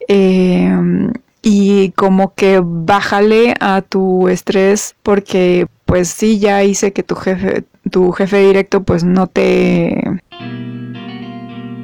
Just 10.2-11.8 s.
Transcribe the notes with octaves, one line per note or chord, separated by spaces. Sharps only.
F4
B2 G3 A#3 E4
B2 G3 A#3 F4
F#4
F4
B2 G3 A#3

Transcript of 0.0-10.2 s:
Eh, y como que bájale a tu estrés porque pues sí ya hice que tu jefe tu jefe directo pues no te